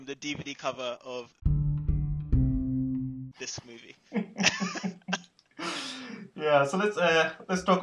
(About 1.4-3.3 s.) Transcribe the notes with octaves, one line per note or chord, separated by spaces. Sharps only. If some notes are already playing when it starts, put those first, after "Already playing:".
D3
D3
C3